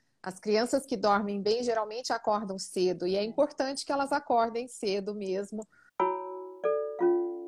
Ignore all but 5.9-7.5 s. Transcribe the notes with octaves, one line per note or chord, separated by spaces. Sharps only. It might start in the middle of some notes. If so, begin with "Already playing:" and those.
E4 F#4 C#5 G#5 B5 E6
A4 D5
C#4 F4 F5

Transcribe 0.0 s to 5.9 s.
As crianças que dormem bem geralmente acordam cedo, e é importante que elas acordem cedo mesmo,